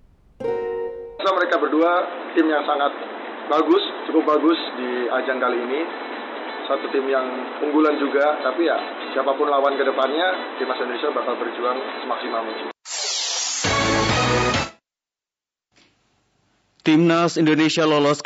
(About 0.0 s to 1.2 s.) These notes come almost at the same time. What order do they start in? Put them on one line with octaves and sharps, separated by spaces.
C4 A#4 F#4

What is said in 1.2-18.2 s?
rasa mereka berdua tim yang sangat bagus, cukup bagus di ajang kali ini satu tim yang unggulan juga, tapi ya siapa pun lawan ke depannya, timnas Indonesia bakal berjuang semaksimal mungkin. Timnas Indonesia lolos